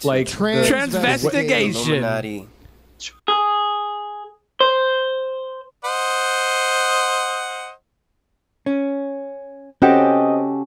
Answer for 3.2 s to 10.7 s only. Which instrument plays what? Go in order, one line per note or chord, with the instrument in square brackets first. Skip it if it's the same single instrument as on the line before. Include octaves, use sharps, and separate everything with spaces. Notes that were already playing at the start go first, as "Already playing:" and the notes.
[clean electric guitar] G#4
C5
[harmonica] C5 D#5 F#5
[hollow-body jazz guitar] C#4
[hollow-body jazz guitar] C4 [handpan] C#4 [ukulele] F#4 G4 A4 [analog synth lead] D#5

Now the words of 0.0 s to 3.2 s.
Like two. Transvestigation. Illuminati.